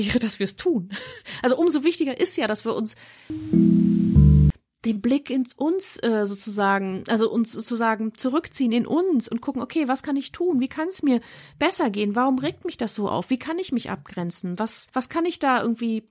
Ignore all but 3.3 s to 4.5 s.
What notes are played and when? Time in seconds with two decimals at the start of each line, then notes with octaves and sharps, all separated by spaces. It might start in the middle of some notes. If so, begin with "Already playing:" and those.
Already playing: D#4
3.53 F3 G#3 B3 E4
4.15 D2 D3 G3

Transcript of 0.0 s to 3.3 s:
wäre, dass wir es tun. Also umso wichtiger ist ja, dass wir uns